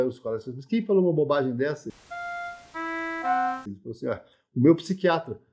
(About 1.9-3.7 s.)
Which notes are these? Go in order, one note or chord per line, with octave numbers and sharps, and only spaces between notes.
F5
E4
C4 F#5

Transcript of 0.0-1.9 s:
Aí os colegas falaram: quem falou uma bobagem dessa?